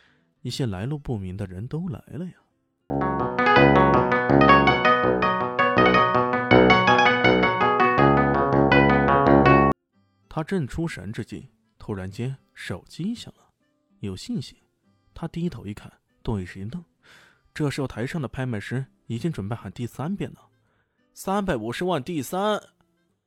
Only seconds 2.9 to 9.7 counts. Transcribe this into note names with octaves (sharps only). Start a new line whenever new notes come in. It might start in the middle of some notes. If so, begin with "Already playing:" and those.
Already playing: C#2
F#3
B2
B3
G#4
C#2 B4
F#3
B2
B3
C#2
D#5
F#3 C#5
B2 F#5
B3 D#5
B1
F#3 D#5
B2
B3 C#5
B1 D#5
F#5
F#3 D#5
B2
B3
B1 F#5
F#3 F#5
B2 G#5
G#5
B3 F#5
B1 F#5
F#3 F#5
B2 G#4
B3 F#4
C#2 G#4
B3
C#3
C#2
C#2 B4
B3
C#3
C#2
C#2 F#4